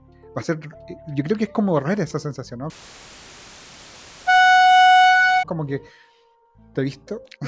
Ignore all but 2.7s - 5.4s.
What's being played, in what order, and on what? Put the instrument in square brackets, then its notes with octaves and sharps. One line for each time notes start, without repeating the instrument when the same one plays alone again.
[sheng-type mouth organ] F#5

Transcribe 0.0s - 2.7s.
Va a ser. Yo creo que es como rara esa sensación, ¿no?